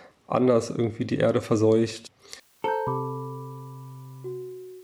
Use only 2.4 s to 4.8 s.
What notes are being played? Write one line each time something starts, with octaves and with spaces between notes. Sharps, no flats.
A4 C5 A#5 G6
C3 B5 D6
F#4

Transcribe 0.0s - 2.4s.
anders irgendwie die Erde verseucht.